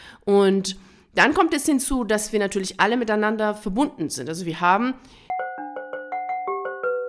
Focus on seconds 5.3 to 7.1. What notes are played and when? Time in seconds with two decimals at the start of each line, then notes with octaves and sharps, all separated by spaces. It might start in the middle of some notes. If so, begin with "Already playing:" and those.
Already playing: F#5
5.39 C5
5.58 D4
5.76 C5
5.93 C5
6.12 F#5
6.29 F#5
6.47 G4
6.65 C5
6.83 B4